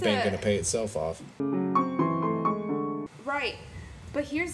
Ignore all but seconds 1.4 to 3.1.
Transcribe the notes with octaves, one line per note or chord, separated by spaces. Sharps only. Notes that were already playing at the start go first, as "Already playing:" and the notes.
Already playing: C#3 A3 D6
F#3
C4 C#6
E3 C6
A3 C6
G#3 C#6
D3